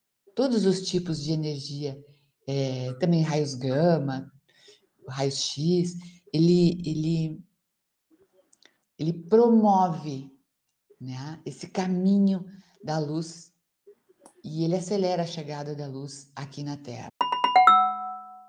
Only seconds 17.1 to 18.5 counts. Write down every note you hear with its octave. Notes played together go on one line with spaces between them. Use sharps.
B5
B5
B5
F#5
E6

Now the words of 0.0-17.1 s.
todos os tipos de energia, é, também raios gama, raios X, ele, ele, ele promove né, esse caminho da luz e ele acelera a chegada da luz aqui na Terra.